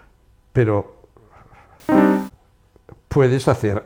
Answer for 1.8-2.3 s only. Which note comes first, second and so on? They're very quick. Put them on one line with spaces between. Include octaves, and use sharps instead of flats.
D#4 C4 G3 D4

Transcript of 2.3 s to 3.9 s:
puedes hacer